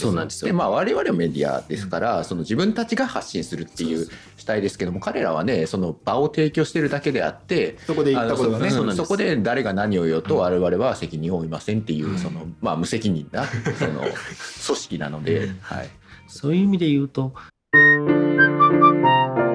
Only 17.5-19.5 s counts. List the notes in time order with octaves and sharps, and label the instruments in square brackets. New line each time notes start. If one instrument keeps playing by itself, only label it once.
[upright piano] D3 [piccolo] A#6
[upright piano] F3 D4
[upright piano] D3 [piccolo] G6
[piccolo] D6
[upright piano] F3 D4
[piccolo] D6
[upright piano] C3 [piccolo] A#5
[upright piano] A#3 F4 A#4 D5